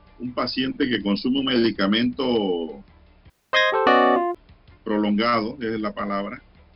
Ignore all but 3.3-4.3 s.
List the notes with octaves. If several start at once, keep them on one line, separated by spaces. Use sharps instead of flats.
C5 D#5 C6 D#6 G#6 A#6
G4 A4 C5
B3 C#4 F#4 D5 D#5
F4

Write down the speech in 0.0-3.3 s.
un paciente que consume un medicamento